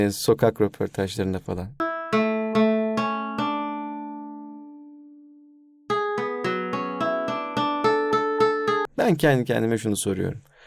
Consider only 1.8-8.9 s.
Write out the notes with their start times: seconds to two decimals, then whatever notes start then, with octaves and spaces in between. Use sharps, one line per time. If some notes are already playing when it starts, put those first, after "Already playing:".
Already playing: E4
2.13 A3
2.55 A3
2.97 C#4
3.38 D4
5.90 G#4
6.18 B3
6.44 F#3
6.73 C#4
7.01 E4
7.28 D4
7.57 D4
7.84 A4
8.13 A4
8.40 A4
8.68 G#4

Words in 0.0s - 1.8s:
e, sokak röportajlarında falan.